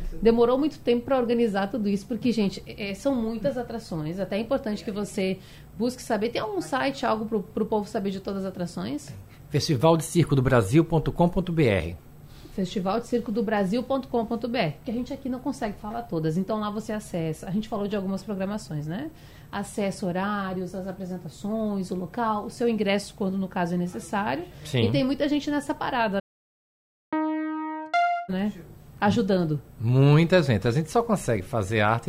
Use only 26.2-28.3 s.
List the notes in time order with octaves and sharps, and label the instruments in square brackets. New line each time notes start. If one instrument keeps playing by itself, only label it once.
[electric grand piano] D#4
[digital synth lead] F5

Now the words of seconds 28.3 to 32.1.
né? Ajudando. Muita gente. A gente só consegue fazer arte